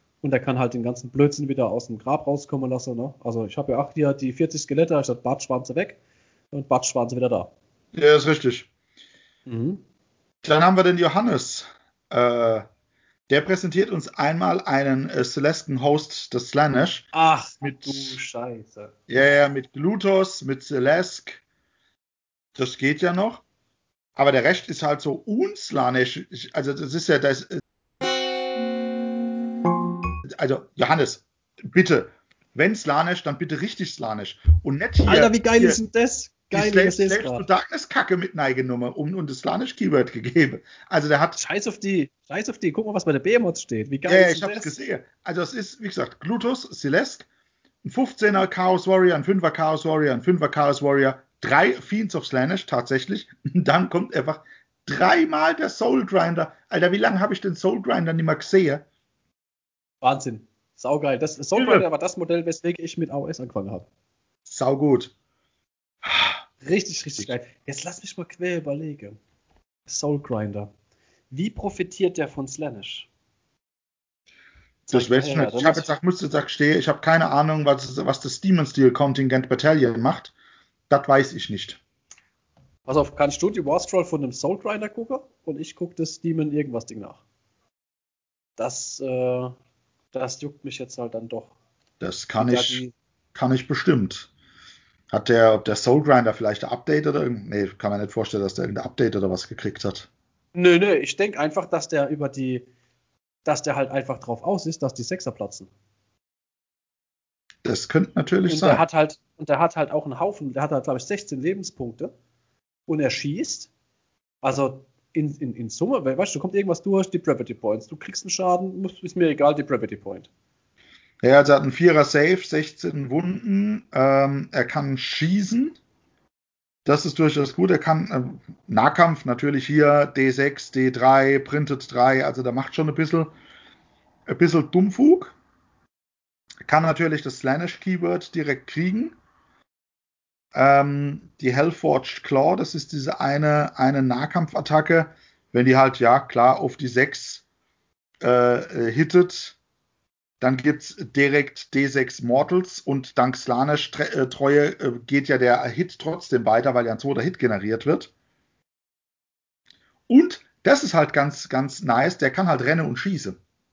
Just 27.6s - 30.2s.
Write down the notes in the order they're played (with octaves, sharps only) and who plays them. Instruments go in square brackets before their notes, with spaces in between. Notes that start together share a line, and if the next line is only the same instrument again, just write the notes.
[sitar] C4 F#4
[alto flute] A#3
[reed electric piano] F3 [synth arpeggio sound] G#5 C6 C#6
[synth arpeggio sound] D#2 C#6 D#7